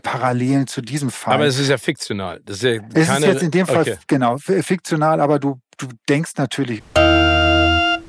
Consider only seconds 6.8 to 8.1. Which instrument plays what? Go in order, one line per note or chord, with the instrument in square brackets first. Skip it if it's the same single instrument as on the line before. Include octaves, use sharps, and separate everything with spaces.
[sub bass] E2 [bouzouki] D#3 [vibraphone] E4 [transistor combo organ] F5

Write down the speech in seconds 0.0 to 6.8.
Parallelen zu diesem Fall. Aber es ist ja fiktional. Das ist ja keine, es ist jetzt in dem Fall, okay. genau, fiktional, aber du du denkst natürlich